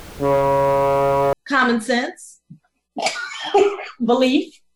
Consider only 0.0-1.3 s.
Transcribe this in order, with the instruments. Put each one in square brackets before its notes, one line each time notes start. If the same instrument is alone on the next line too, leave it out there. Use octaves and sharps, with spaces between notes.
[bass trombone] C#3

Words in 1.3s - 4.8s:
Common sense, Belief,